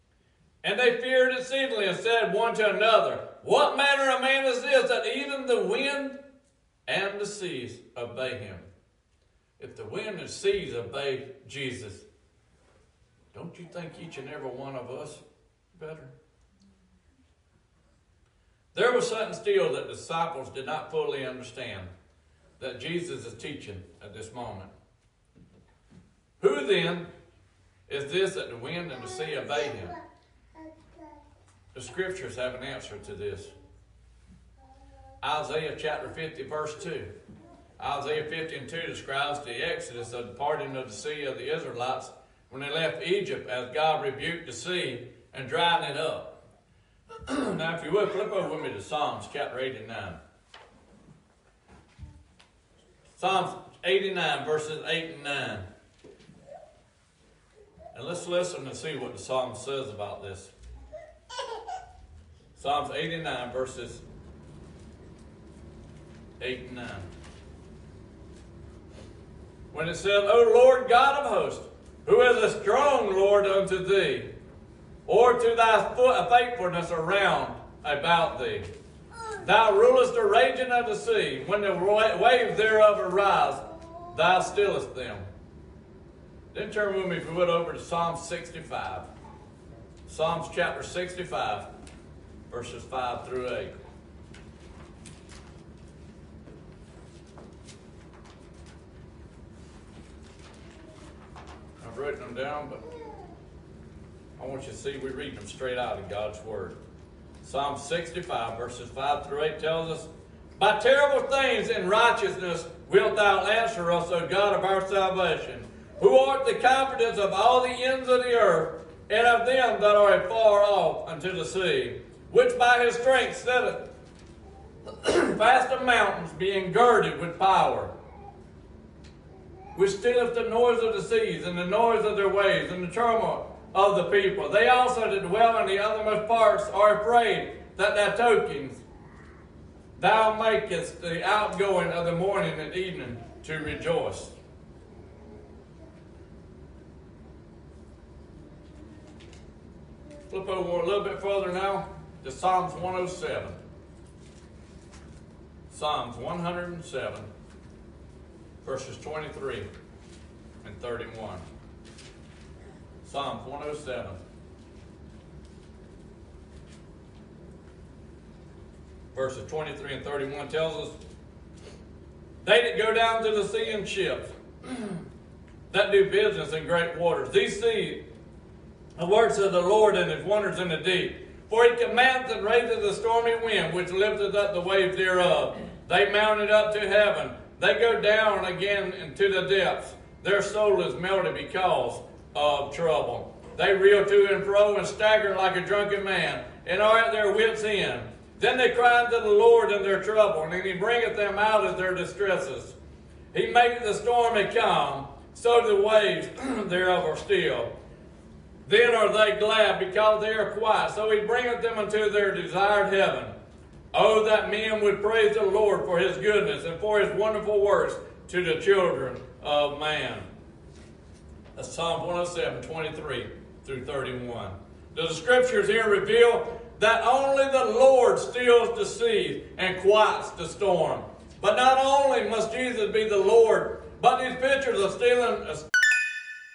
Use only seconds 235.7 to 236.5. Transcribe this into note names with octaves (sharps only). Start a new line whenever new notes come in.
F#6
A6
D#7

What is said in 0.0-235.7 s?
And they feared exceedingly and said one to another, What manner of man is this that even the wind and the seas obey him? If the wind and seas obey Jesus, don't you think each and every one of us better? There was something still that the disciples did not fully understand that Jesus is teaching at this moment. Who then is this that the wind and the sea obey him? The scriptures have an answer to this. Isaiah chapter 50, verse 2. Isaiah 50 and 2 describes the exodus of the parting of the sea of the Israelites when they left Egypt as God rebuked the sea and dried it up. now, if you would, flip over with me to Psalms chapter 89. Psalms 89, verses 8 and 9. And let's listen and see what the Psalm says about this. Psalms 89, verses 8 and 9. When it says, O Lord God of hosts, who is a strong Lord unto thee, or to thy foot faithfulness around about thee. Thou rulest the raging of the sea. When the waves thereof arise, thou stillest them. Then turn with me, if you would, over to Psalm 65. Psalms chapter 65, verses 5 through 8. I've written them down, but I want you to see we read them straight out of God's Word. Psalm 65, verses 5 through 8 tells us, By terrible things in righteousness wilt thou answer us, O God of our salvation who art the confidence of all the ends of the earth, and of them that are afar off unto the sea, which by his strength setteth fast the mountains, being girded with power which stilleth the noise of the seas, and the noise of their waves, and the turmoil of the people. They also that dwell in the othermost parts are afraid that thy tokens thou makest the outgoing of the morning and evening to rejoice. Flip over a little bit further now to Psalms 107. Psalms 107 verses 23 and 31. Psalms 107. Verses 23 and 31 tells us, They that go down to the sea in ships, that do business in great waters, these see the works of the Lord and his wonders in the deep. For he commands and raiseth the stormy wind, which lifteth up the waves thereof. They mounted up to heaven. They go down again into the depths. Their soul is melted because of trouble. They reel to and fro and stagger like a drunken man, and are at their wits' end. Then they cry unto the Lord in their trouble, and he bringeth them out of their distresses. He maketh the storm a calm, so the waves thereof are still. Then are they glad because they are quiet. So he bringeth them unto their desired heaven. Oh, that men would praise the Lord for his goodness and for his wonderful works to the children of man. That's Psalm 107, 23 through 31. The scriptures here reveal that only the Lord stills the sea and quiets the storm. But not only must Jesus be the Lord, but these pictures of stealing,